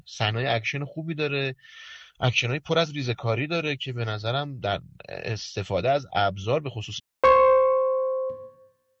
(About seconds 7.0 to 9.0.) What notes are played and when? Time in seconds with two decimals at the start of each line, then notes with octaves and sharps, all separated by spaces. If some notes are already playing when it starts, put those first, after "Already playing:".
7.24 C5 C#6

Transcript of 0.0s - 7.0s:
صحنه اکشن خوبی داره. اکشن های پر از ریزکاری داره که به نظرم در استفاده از ابزار به خصوص